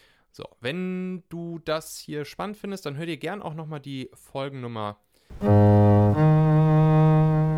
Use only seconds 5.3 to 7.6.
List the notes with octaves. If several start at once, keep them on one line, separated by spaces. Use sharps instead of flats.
G#2
D#3